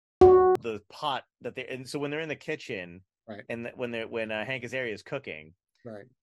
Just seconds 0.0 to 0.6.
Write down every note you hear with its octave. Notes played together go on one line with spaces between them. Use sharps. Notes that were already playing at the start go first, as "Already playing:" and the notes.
F#4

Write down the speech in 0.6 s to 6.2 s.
the pot that they and so when they're in the kitchen Right. and when they're when uh, Hank Azaria is cooking Right.